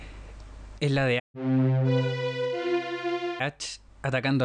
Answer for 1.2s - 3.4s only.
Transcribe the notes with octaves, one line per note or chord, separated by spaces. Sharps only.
C3
B4
F4